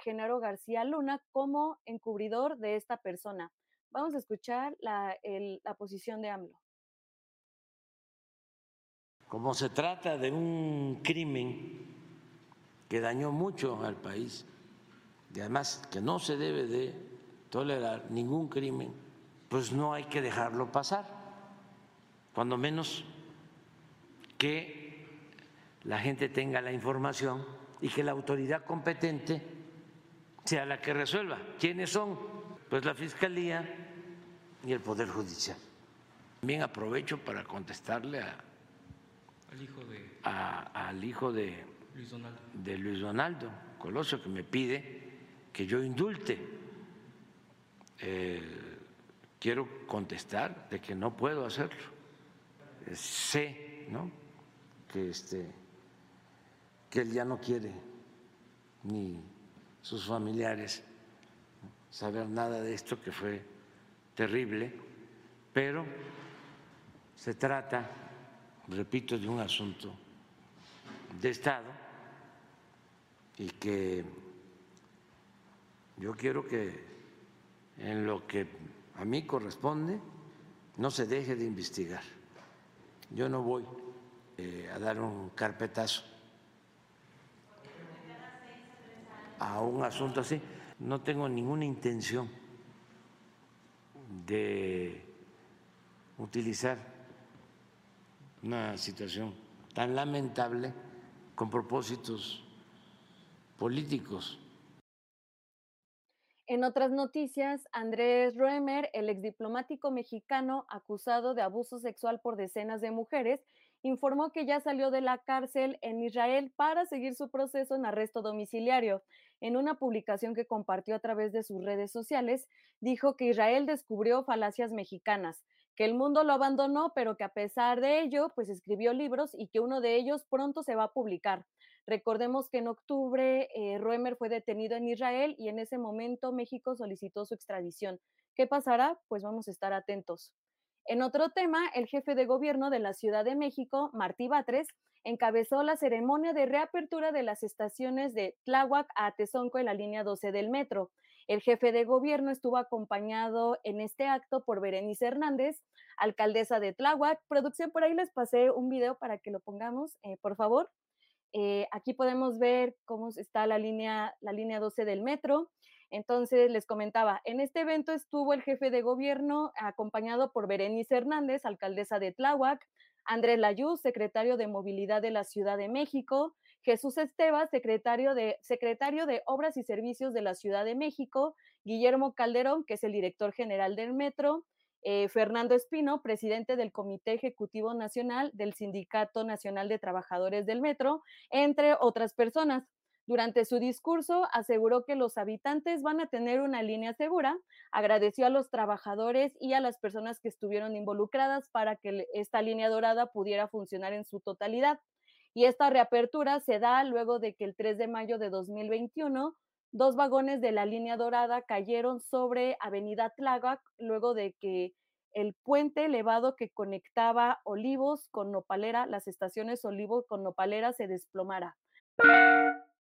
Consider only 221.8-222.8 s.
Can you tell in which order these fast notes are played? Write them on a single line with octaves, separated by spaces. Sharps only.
A#4 D4 F5 F#5